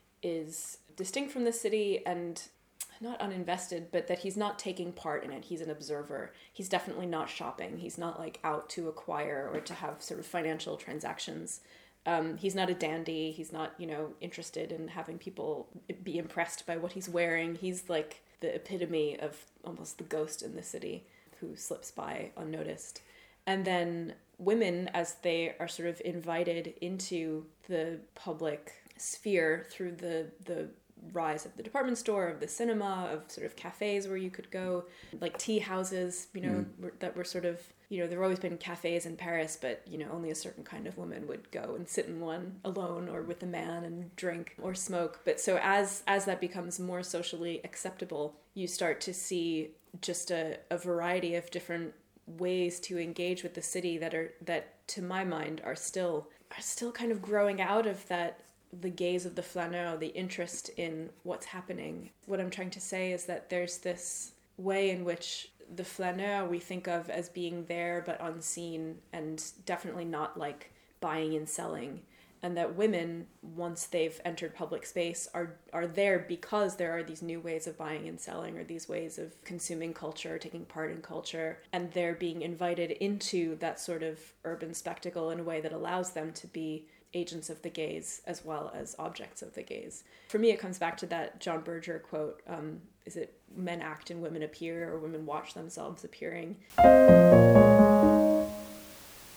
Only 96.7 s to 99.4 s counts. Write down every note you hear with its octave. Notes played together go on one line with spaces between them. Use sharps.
F5
C4 C5 D#5
F3 C5 D#5
A#2 C#5
G#3 C#5
G#3
D#4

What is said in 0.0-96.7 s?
is distinct from the city and not uninvested, but that he's not taking part in it. He's an observer. He's definitely not shopping. He's not like out to acquire or to have sort of financial transactions. Um, he's not a dandy. He's not, you know, interested in having people be impressed by what he's wearing. He's like the epitome of almost the ghost in the city who slips by unnoticed. And then women, as they are sort of invited into the public sphere through the the rise of the department store, of the cinema, of sort of cafes where you could go, like tea houses, you know, mm. were- that were sort of, you know, there have always been cafes in Paris, but, you know, only a certain kind of woman would go and sit in one alone or with a man and drink or smoke. But so as as that becomes more socially acceptable, you start to see just a, a variety of different ways to engage with the city that are that to my mind are still are still kind of growing out of that the gaze of the flaneur, the interest in what's happening. What I'm trying to say is that there's this way in which the flaneur we think of as being there but unseen and definitely not like buying and selling and that women once they've entered public space are are there because there are these new ways of buying and selling or these ways of consuming culture taking part in culture and they're being invited into that sort of urban spectacle in a way that allows them to be agents of the gaze as well as objects of the gaze. For me it comes back to that john berger quote um, is it men act and women appear or women watch themselves appearing.